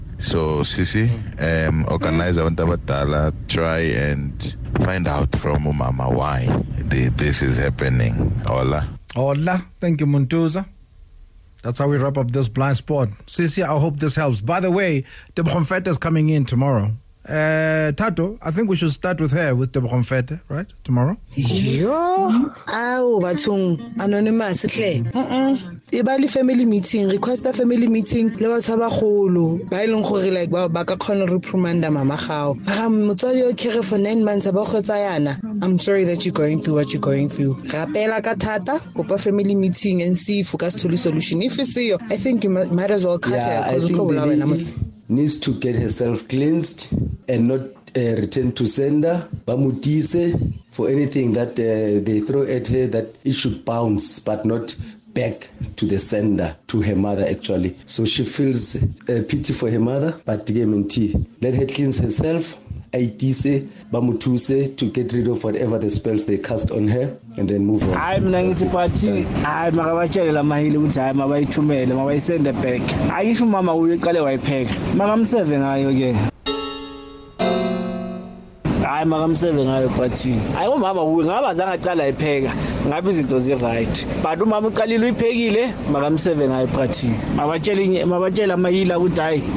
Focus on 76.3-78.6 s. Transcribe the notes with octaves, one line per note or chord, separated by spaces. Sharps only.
C#4 G#4 A4 A#5
A#2 F#3 A3 G4 B4 C5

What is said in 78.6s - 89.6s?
hayi makamseve ngayo bathi hayi umama uye ngaba zange aqala ayipheka. Ngabe izinto zi-right but umama uqalile uyiphekile makamseve ngayo bathi mabatshele mabatshele amahila ukuthi hayi